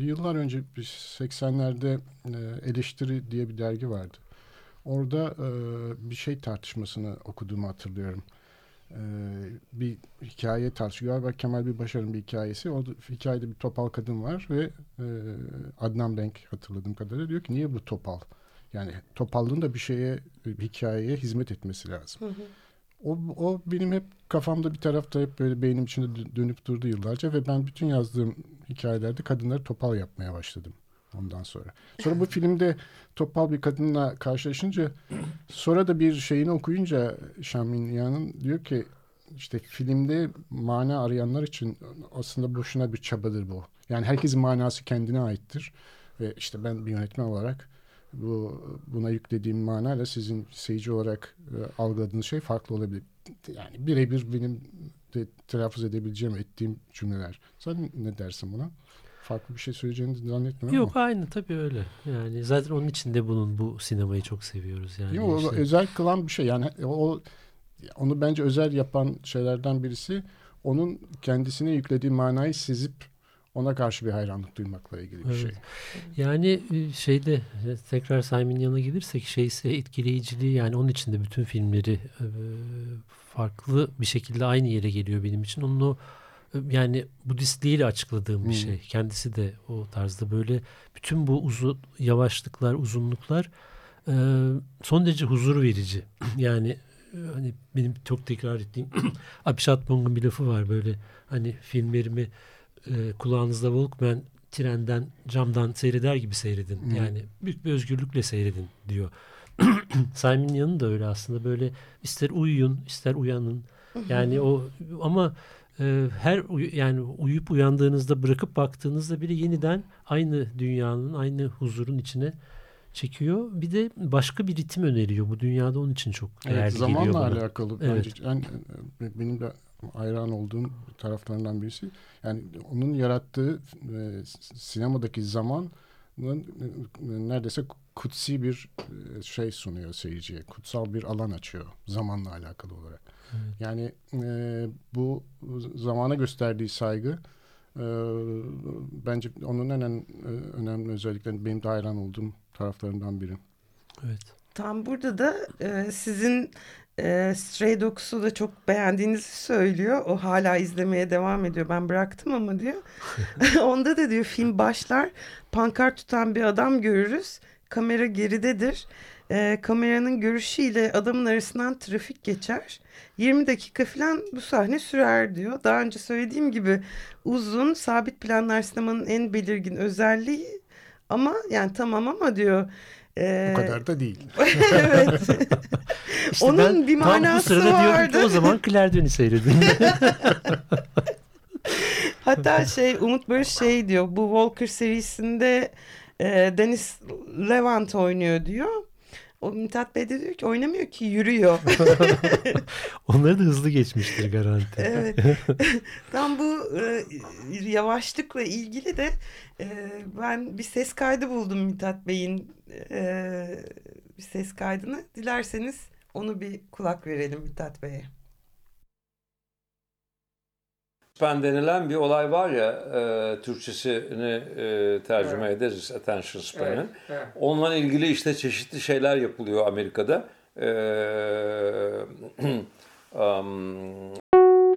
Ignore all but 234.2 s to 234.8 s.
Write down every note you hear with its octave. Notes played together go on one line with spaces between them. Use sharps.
F#4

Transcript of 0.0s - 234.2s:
Yıllar önce bir 80'lerde e, Eleştiri diye bir dergi vardı. Orada e, bir şey tartışmasını okuduğumu hatırlıyorum. E, bir hikaye tartışıyor. Galiba Kemal bir Başar'ın bir hikayesi. Orada hikayede bir topal kadın var ve e, Adnan Denk hatırladığım kadarıyla diyor ki niye bu topal? Yani topallığın da bir şeye, bir hikayeye hizmet etmesi lazım. O, o benim hep kafamda bir tarafta hep böyle beynim içinde dö- dönüp durdu yıllarca ve ben bütün yazdığım hikayelerde kadınları topal yapmaya başladım ondan sonra. Sonra bu filmde topal bir kadınla karşılaşınca sonra da bir şeyini okuyunca Şaminya'nın diyor ki işte filmde mana arayanlar için aslında boşuna bir çabadır bu. Yani herkesin manası kendine aittir ve işte ben bir yönetmen olarak bu buna yüklediğim manayla sizin seyirci olarak e, algıladığınız şey farklı olabilir. Yani birebir benim de telaffuz edebileceğim ettiğim cümleler. Sen ne dersin buna? Farklı bir şey söyleyeceğini zannetmiyorum Yok ama. aynı tabii öyle. Yani zaten onun için de bunun bu sinemayı çok seviyoruz yani. O işte. özel kılan bir şey. Yani o onu bence özel yapan şeylerden birisi onun kendisine yüklediği manayı sezip ona karşı bir hayranlık duymakla ilgili bir Evet. şey. Yani e, şeyde e, tekrar Simon yanına gelirsek şeyse etkileyiciliği yani onun içinde bütün filmleri e, farklı bir şekilde aynı yere geliyor benim için. Onun o yani Budistliğiyle açıkladığım bir Hmm. şey. Kendisi de o tarzda böyle bütün bu uzun yavaşlıklar, uzunluklar e, son derece huzur verici. yani e, hani benim çok tekrar ettiğim Abhishek Bong'un bir lafı var böyle hani filmlerimi e, kulağınızda Walkman trenden camdan seyreder gibi seyredin. Hı. Yani büyük bir özgürlükle seyredin diyor. Simon Yan'ın da öyle aslında böyle ister uyuyun ister uyanın. Yani o ama e, her yani uyuyup uyandığınızda bırakıp baktığınızda bile yeniden aynı dünyanın aynı huzurun içine çekiyor. Bir de başka bir ritim öneriyor. Bu dünyada onun için çok değerli Evet, geliyor zamanla alakalı Evet. bence. Yani, e, benim de hayran olduğum taraflarından birisi. Yani onun yarattığı e, sinemadaki zamanın e, neredeyse kutsi bir e, şey sunuyor seyirciye. Kutsal bir alan açıyor zamanla alakalı olarak. Evet. Yani e, bu zamana gösterdiği saygı Ee, bence onun en, en önemli özellikleri benim de hayran olduğum taraflarından biri. Evet. Tam burada da e, sizin e, Stray Dogs'u da çok beğendiğinizi söylüyor. O hala izlemeye devam ediyor. Ben bıraktım ama diyor. Onda da diyor film başlar. Pankart tutan bir adam görürüz. Kamera geridedir. E, kameranın görüşüyle adamın arasından trafik geçer. 20 dakika falan bu sahne sürer diyor. Daha önce söylediğim gibi uzun sabit planlar sinemanın en belirgin özelliği ama yani tamam ama diyor e, bu kadar da değil. evet. İşte Onun bir manası tam bu sırada vardı. diyorum ki o zaman Denis'i seyredin. Hatta şey Umut Barış şey diyor bu Walker serisinde e, Deniz Levant oynuyor diyor. O Mithat Bey de diyor ki oynamıyor ki yürüyor. Onları da hızlı geçmiştir garanti. evet. Tam bu e, yavaşlıkla ilgili de e, ben bir ses kaydı buldum Mithat Bey'in e, bir ses kaydını. Dilerseniz onu bir kulak verelim Mithat Bey'e. Span denilen bir olay var ya e, Türkçesini e, tercüme evet. ederiz attention span'ın. Evet, evet. Onunla ilgili işte çeşitli şeyler yapılıyor Amerika'da. E, um,